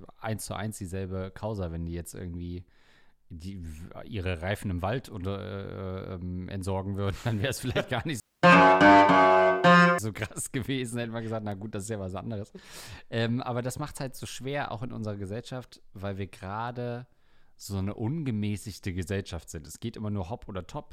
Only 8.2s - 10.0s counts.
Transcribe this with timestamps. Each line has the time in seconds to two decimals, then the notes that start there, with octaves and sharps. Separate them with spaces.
8.43 F3
8.52 F#2
8.81 G2
9.09 F#2
9.64 F3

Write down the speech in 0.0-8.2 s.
eins zu eins dieselbe Causa, wenn die jetzt irgendwie die, ihre Reifen im Wald oder, äh, ähm, entsorgen würden, dann wäre es vielleicht gar nicht